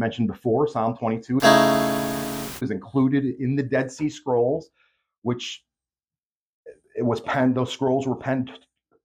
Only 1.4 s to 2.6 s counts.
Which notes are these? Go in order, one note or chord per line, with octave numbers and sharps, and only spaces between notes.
C#3 A3 C#4 D#4 E4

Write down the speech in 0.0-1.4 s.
mentioned before, Psalm 22